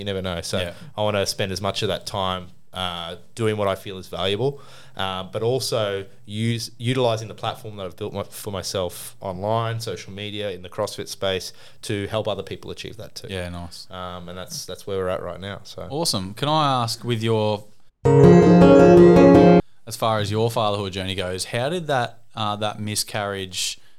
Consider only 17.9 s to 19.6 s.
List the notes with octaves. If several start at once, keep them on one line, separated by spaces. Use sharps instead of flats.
C#3 A#4
F3 G#4
G#4
F3 D#4
C#4 A#4
F3 G#4
F4
F3
A#4
C#4 G#4
F3 D#4